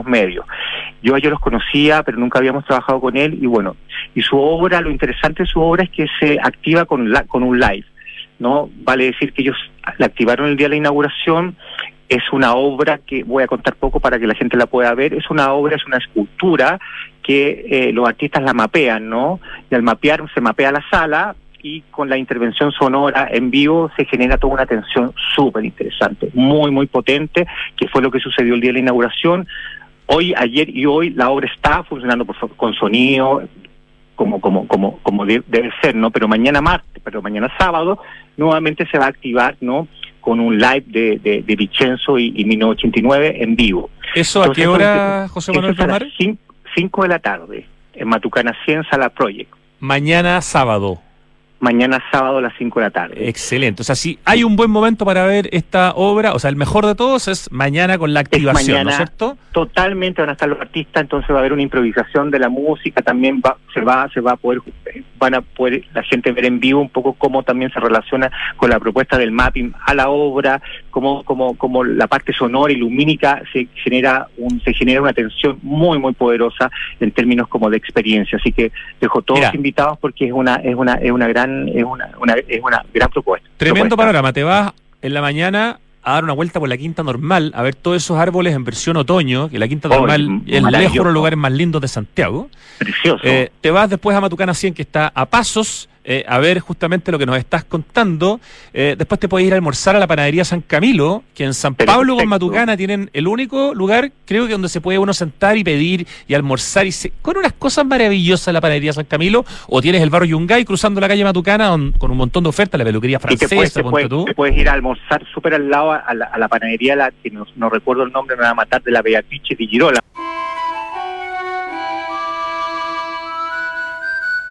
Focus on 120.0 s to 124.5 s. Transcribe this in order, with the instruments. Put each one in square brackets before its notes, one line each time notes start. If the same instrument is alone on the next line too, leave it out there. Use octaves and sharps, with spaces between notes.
[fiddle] E4 [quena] C6
[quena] C6
B5
A5
[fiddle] F#4 [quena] G5
[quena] F#5
[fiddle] F#4
[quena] F#5
[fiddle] E4 [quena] G5
[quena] D6
E6
F#6
F#6
G6
F#6